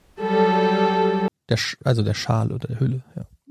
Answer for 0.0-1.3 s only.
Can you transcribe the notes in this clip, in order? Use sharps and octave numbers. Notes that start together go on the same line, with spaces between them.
F#3 G3 A4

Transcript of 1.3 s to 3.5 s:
Der, Sch also der Schale oder der Hülle, ja.